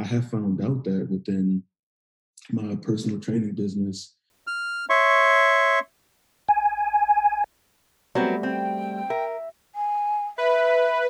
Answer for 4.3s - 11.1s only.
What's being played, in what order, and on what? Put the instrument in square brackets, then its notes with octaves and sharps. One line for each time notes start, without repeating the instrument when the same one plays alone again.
[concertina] F6
C#5 E5 C6 C#6
[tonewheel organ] G#5
[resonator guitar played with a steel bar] F#3 B3 C4 [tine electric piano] G3 A3
[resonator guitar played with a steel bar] C4 [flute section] G5
[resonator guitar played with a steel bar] A#4 [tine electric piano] E5
[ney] G#5
[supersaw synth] B4 [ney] E5